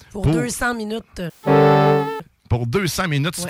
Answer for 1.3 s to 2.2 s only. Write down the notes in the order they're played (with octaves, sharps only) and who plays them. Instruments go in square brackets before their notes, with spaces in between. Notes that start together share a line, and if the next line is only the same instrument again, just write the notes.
[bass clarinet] D3 [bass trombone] G3 [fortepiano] C#4 A#4 [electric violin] A4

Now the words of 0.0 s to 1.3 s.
Pour, 200 minutes.